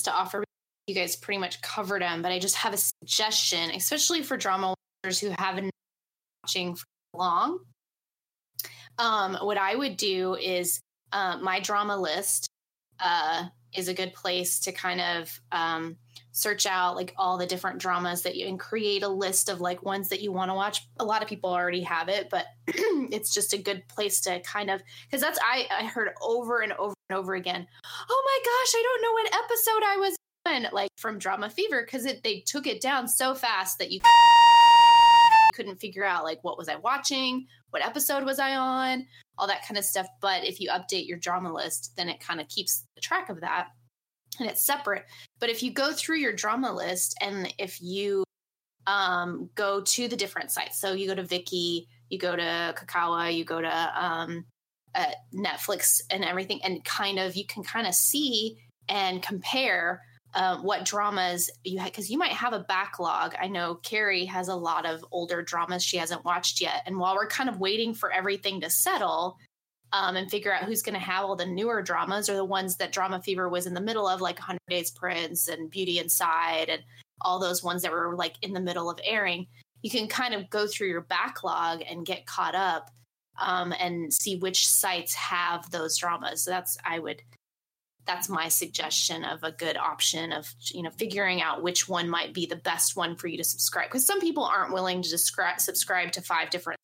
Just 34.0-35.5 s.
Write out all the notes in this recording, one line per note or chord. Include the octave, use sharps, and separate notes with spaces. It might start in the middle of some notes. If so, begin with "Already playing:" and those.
A#5
A5